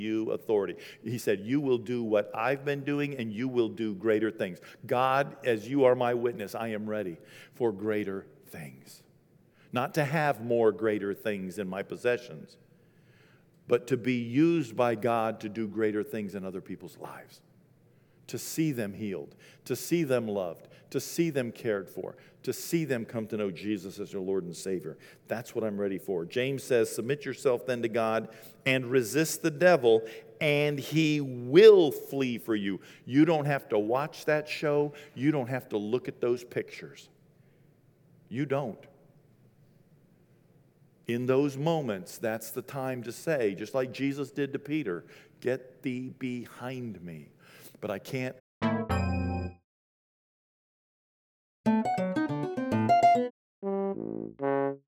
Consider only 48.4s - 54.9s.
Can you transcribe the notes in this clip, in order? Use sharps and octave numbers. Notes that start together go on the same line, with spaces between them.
A2 D#3 A3 A#3 E4
F2 A#2 F#3 C4 G5 D#7
A3
F#5
F#3
D#4
D3
F#4
C4
A2
F5
F5
B3
G3
A1
C#3